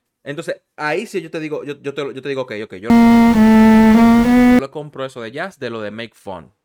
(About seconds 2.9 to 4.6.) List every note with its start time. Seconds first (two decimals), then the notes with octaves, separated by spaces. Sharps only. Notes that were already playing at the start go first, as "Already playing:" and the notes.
Already playing: A#3
3.38 A3
3.97 A#3
4.28 B3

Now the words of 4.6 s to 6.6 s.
le compro eso de jazz de lo de make fun.